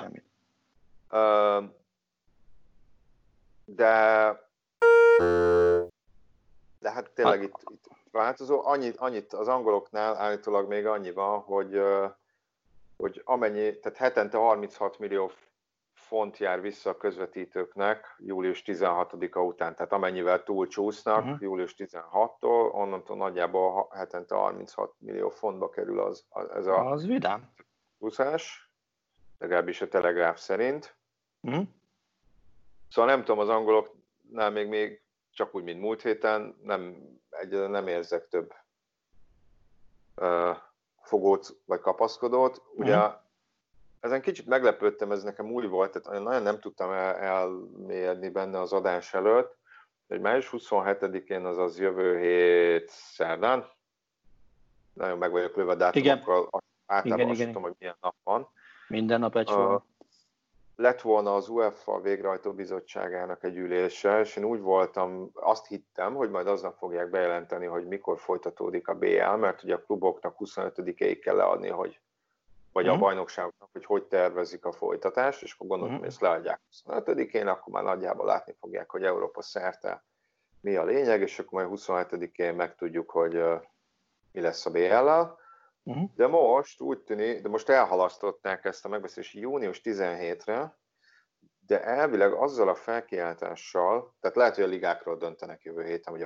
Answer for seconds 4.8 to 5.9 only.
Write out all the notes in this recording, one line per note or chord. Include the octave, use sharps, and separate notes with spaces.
A#4
F2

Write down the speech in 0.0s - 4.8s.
semmit. de,